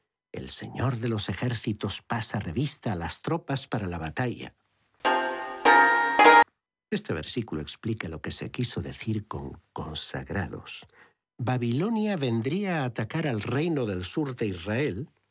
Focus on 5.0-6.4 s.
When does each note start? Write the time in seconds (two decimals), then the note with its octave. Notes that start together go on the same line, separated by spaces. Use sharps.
5.05 C3 F3
5.65 C#3 F3 A#4
6.19 G#4
6.24 G#3 A#4